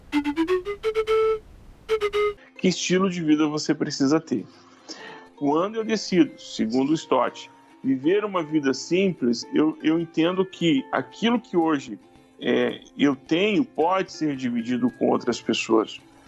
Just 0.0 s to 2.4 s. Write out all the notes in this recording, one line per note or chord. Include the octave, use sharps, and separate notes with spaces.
D4
D4
E4
F#4
G#4
A4
A4
A4
A4
G#4
G#4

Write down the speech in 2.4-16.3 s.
que estilo de vida você precisa ter. Quando eu decido, segundo o Stott, viver uma vida simples, eu, eu entendo que aquilo que hoje é, eu tenho pode ser dividido com outras pessoas.